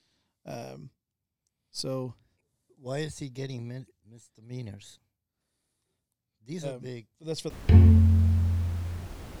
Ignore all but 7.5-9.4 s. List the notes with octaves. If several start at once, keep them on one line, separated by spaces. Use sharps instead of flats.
F2 A3